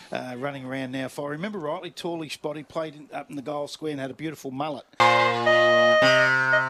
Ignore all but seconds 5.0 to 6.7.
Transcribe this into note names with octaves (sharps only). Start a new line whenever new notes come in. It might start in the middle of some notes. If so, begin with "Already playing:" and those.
Already playing: A#2 C5
D#5
C3
D#5